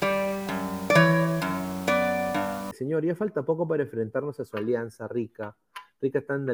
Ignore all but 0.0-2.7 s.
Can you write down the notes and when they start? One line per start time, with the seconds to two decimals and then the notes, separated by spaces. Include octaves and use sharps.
0.02 G3 D5
0.48 F#2
0.90 D5
0.95 E3 C#5
1.42 F#2
1.87 B3 D5
2.34 G2